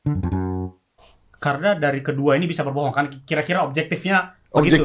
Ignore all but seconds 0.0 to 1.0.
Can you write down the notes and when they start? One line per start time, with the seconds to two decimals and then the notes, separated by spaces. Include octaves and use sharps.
0.06 D3
0.15 F#2
0.23 F2
0.32 F#2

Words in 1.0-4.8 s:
karena dari kedua ini bisa berbohong kan kira-kira objektifnya begitu.